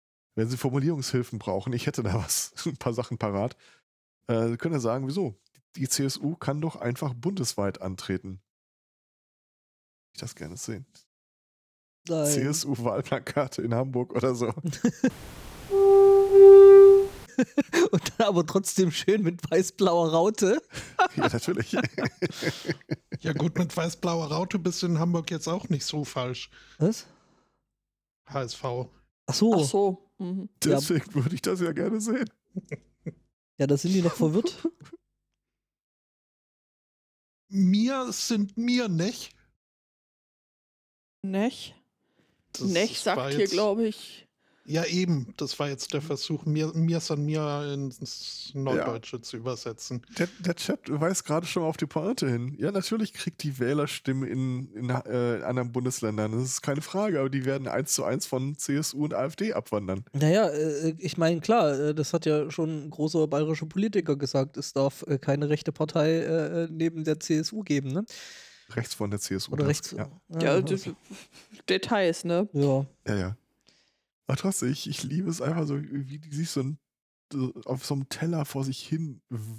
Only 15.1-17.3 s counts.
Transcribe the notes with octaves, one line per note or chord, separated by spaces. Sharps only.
G4
G4